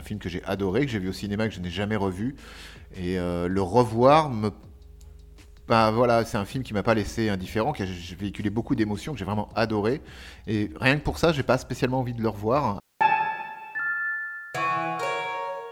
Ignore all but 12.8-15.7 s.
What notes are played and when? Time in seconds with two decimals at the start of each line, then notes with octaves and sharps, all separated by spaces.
13.01 G#5 A5
13.75 F6 A6
14.55 E3 F#5 C#6
14.99 A#4 C#5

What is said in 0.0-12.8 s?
un film que j'ai adoré, que j'ai vu au cinéma, que je n'ai jamais revu. Et euh, le revoir me. Ben, voilà, c'est un film qui m'a pas laissé indifférent, qui a véhiculé beaucoup d'émotions, que j'ai vraiment adoré. Et rien que pour ça, j'ai pas spécialement envie de le revoir.